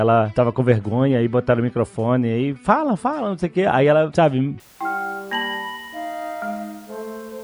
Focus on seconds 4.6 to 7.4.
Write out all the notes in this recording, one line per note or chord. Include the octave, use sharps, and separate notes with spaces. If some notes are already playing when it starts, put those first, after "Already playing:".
G3 E4 F#5 G5 F6
A#3 A5 B5 A#6 F#7
D#4 F5
G#3
A3 C5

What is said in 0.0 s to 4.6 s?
ela tava com vergonha aí botaram o microfone aí fala, fala, não sei o que. Aí ela, sabe,